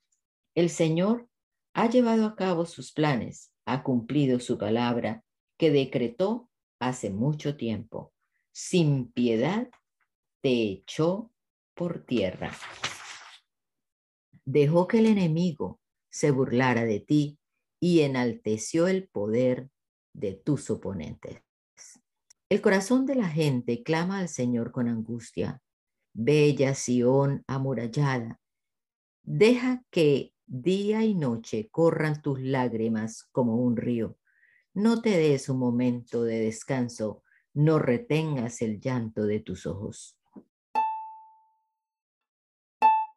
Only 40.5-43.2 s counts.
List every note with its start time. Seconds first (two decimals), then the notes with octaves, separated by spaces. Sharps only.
40.75 A5
42.82 A5